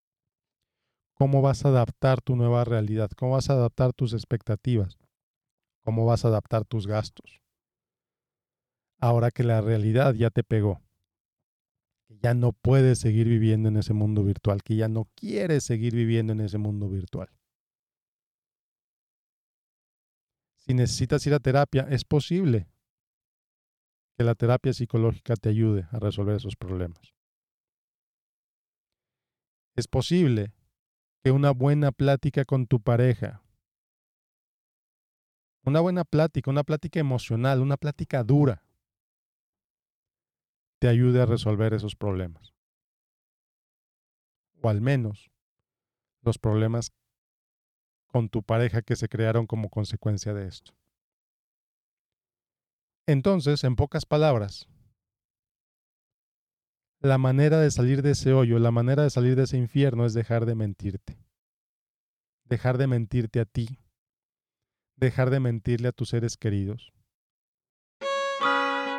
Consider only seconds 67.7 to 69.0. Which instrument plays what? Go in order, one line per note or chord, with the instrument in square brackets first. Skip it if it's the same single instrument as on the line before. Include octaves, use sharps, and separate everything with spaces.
[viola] C#5
[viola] C#4 B4 [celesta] C#6 D#6 F6